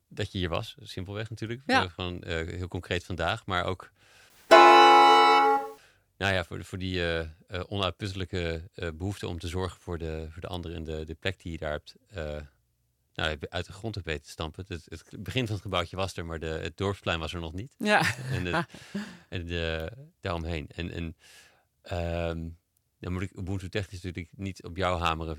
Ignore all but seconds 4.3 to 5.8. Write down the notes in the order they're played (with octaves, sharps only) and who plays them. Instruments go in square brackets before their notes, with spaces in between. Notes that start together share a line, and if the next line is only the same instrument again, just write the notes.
[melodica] C#4 [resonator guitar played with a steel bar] F4 B4 E5 [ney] A4 [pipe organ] F#5 B5 E6